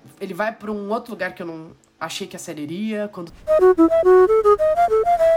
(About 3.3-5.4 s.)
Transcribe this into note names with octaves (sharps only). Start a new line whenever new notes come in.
D#5
F#4
E4
E5
F#4
A4
G#4
D#5
F5
A4
F5
E5